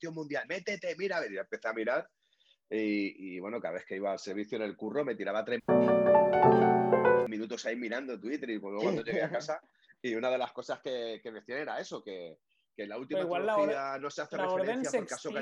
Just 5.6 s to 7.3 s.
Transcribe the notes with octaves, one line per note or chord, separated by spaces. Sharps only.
B2 F#3 A3 D5
D5
D5
A5
F#5
C3 F#3 A3 A5
G5
F#5
C5
B4